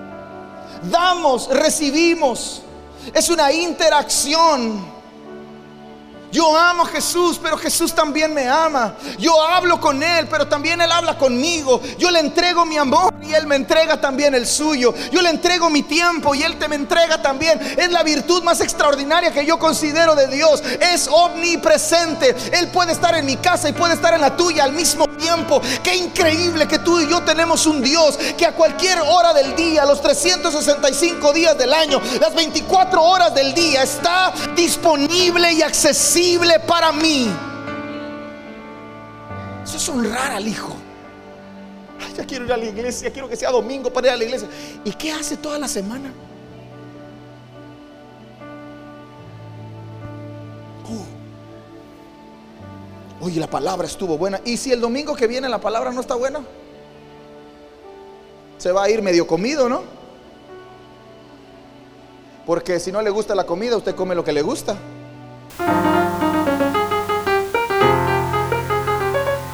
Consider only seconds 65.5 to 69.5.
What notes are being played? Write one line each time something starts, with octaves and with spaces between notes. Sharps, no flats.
F4
G2 F3 D#4
D#4
F4
D#4
D#4
C#4
C#4
G#4
G#4
G#4
G4
A#4
G4
F2 C3 F3 G#4
G4
G#4
A#4
G#4
G#4
G4
C#5
C#5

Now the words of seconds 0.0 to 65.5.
Damos, recibimos. Es una interacción. Yo amo a Jesús, pero Jesús también me ama. Yo hablo con Él, pero también Él habla conmigo. Yo le entrego mi amor y Él me entrega también el suyo. Yo le entrego mi tiempo y Él te me entrega también. Es la virtud más extraordinaria que yo considero de Dios. Es omnipresente. Él puede estar en mi casa y puede estar en la tuya al mismo tiempo. Qué increíble que tú y yo tenemos un Dios que a cualquier hora del día, los 365 días del año, las 24 horas del día, está disponible y accesible para mí. Eso es honrar al Hijo. ya quiero ir a la iglesia, quiero que sea domingo para ir a la iglesia. ¿Y qué hace toda la semana? Uh. Oye, la palabra estuvo buena. ¿Y si el domingo que viene la palabra no está buena? Se va a ir medio comido, ¿no? Porque si no le gusta la comida, usted come lo que le gusta